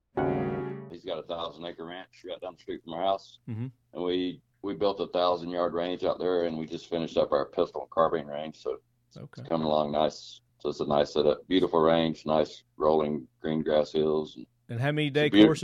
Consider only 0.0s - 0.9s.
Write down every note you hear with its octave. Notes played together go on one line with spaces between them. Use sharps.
G#1 D#2 C#3 G3 A3 C#4 F#4 F#5